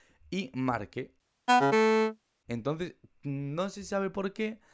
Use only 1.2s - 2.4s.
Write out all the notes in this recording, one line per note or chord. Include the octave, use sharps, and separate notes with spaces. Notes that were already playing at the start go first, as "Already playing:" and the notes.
B3
C#3
A3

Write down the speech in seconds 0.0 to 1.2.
y marque.